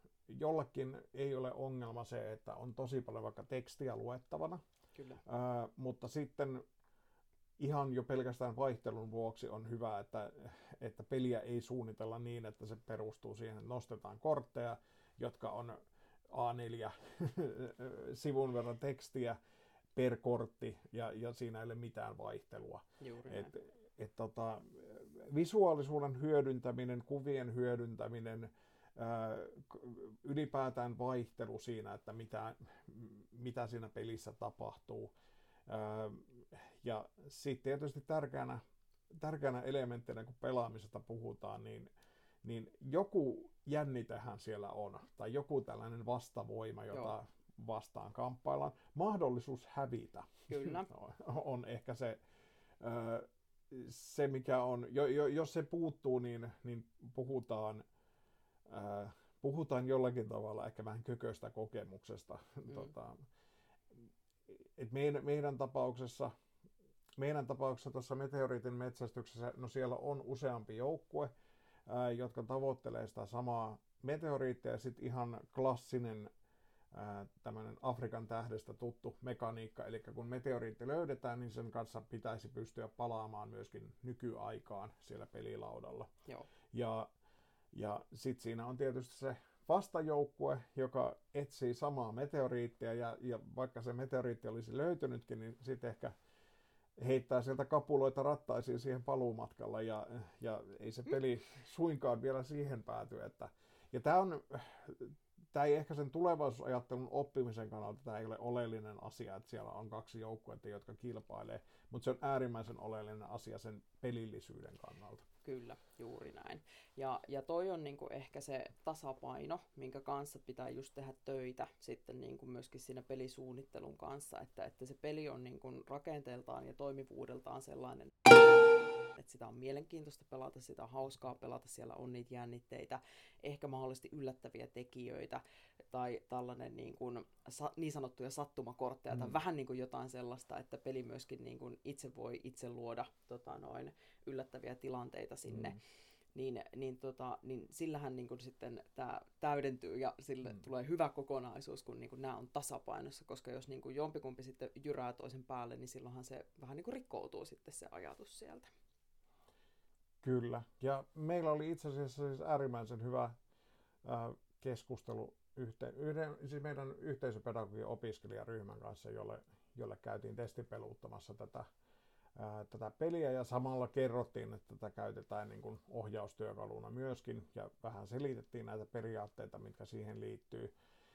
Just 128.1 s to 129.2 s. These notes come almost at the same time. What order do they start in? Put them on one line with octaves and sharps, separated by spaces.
G5 A#4 A5